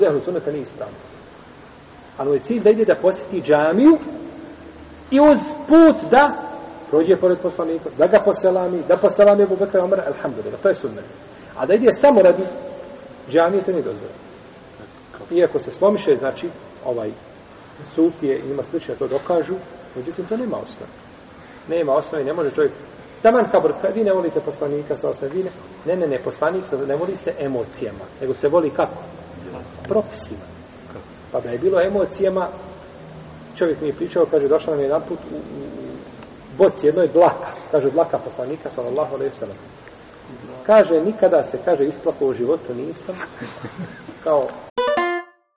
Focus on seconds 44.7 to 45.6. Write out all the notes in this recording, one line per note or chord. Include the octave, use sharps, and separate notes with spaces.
B4
D5
F4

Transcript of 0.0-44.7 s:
ehlu sunata nije ispravno. Ali je cilj da ide da posjeti džamiju i uz put da prođe pored poslanika, da ga poselami, da poselami Ebu Bekra Omara, alhamdulillah, to je sunnet. A da ide samo radi džamije, to nije dozvoljeno. Iako se slomiše, znači, ovaj sufije i njima slične to dokažu, međutim, to nema osnove. Nema osnove, ne može čovjek Taman kabor, vi ne volite poslanika, sa osam, vi ne, ne, ne, ne, poslanik ne voli se emocijama, nego se voli kako? Propisima. Pa da je bilo emocijama, čovjek mi je pričao, kaže, došla nam je jedan put u, u, u boci jednoj dlaka, kaže, dlaka poslanika, sallallahu alaihi sallam. Kaže, nikada se, kaže, isplakao u životu nisam, kao